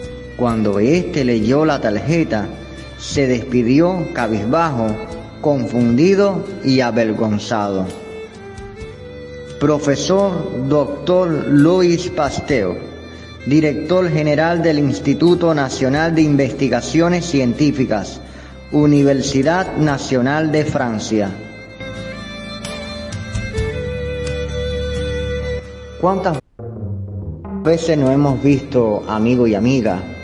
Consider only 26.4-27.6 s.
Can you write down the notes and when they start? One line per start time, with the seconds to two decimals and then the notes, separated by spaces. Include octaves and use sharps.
26.59 A2
26.76 G2
27.08 G2
27.22 D#2
27.45 G3